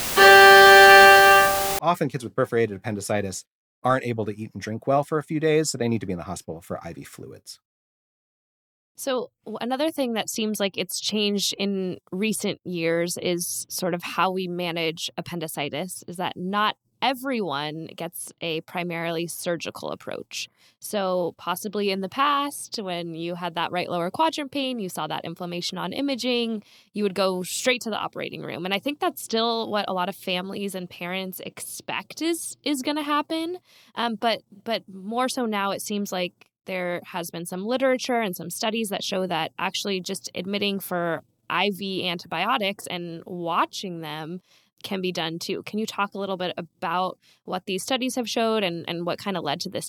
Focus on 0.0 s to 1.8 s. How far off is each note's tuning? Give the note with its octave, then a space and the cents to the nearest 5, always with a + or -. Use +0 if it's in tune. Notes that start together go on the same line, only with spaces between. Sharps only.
G4 +0 D5 +0